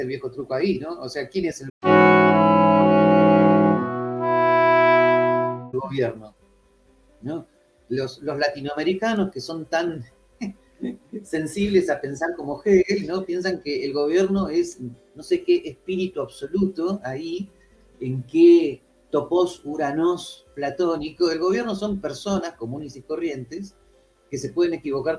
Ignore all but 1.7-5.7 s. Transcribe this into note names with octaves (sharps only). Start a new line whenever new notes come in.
G#2 E3 C#4 E4 F#4
E4
F#4
B2 B3 E4
E4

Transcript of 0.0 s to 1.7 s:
el viejo truco ahí, ¿no? O sea, ¿quién es el